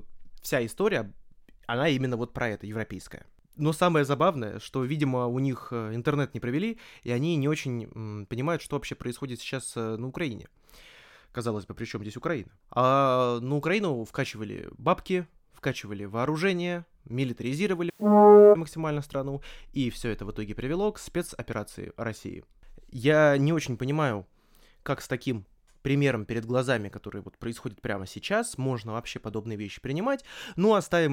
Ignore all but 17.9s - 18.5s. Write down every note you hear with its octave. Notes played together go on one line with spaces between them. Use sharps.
G#3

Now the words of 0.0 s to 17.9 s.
вот вся история, она именно вот про это, европейская. Но самое забавное, что, видимо, у них э, интернет не провели, и они не очень понимают, что вообще происходит сейчас э, на Украине. Казалось бы, при чем здесь Украина? А на Украину вкачивали бабки, вкачивали вооружение, милитаризировали